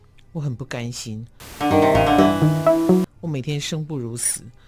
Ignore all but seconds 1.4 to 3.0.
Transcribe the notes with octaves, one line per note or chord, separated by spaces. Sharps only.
D3
G2 D#3
C3
A1 C#3
D3
G2 E3
D#3
E4
F#3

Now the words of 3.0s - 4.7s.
我每天生不如死。